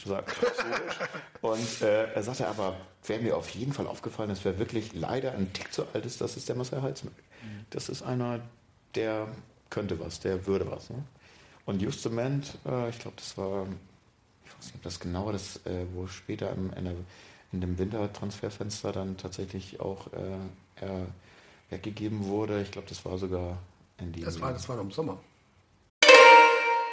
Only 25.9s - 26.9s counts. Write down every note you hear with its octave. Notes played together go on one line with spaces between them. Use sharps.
D5
C5
A#4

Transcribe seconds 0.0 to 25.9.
Sagt Und äh, er sagte aber, wer mir auf jeden Fall aufgefallen ist, wer wirklich leider ein Tick zu alt ist, das ist der Marcel Halzenberg. Das ist einer, der könnte was, der würde was. Ne? Und Justement, äh, ich glaube, das war, ich weiß nicht, ob das genau das, äh, wo später im, in, der, in dem Wintertransferfenster dann tatsächlich auch äh, er weggegeben wurde. Ich glaube, das war sogar in die. Das war, das war noch im Sommer.